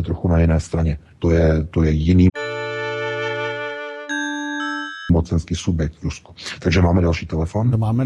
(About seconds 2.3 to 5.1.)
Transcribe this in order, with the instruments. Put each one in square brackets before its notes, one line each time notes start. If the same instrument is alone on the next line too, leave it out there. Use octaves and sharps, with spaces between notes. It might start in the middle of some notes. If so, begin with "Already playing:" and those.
[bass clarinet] A#2 [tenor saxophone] D4 [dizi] A4 [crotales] A6
[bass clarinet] D4 [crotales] G6 G#6
[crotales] E6